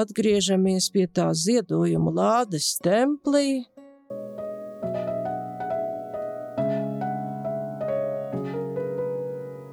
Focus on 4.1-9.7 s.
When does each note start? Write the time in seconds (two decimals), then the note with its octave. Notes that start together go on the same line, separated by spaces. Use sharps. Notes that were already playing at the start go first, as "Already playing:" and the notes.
Already playing: B2 G#3 C#5 D#5
4.38 D#5
4.82 B2 F#3 E5
4.94 D#5
5.07 E5
5.25 F#5
5.60 F#5
5.70 E5
6.14 D#5
6.57 C#3 G#3 E5
7.01 F#5
7.45 E5
7.81 D#5
7.88 C#5
8.32 C#3 F#3 G#4
8.54 A#4
8.76 B4
8.98 B4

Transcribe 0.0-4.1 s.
atgriežamies pie tā ziedojuma lādes templī,